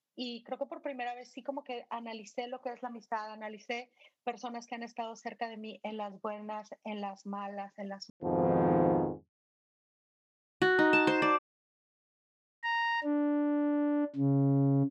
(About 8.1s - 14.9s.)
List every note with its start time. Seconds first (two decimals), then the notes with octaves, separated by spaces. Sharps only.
8.23 F2 G#2 B2 D#3 F3
10.62 F#4
10.79 D#4
10.93 A5
11.07 C5
11.22 D5
12.64 A#5
13.04 D4
14.16 C#3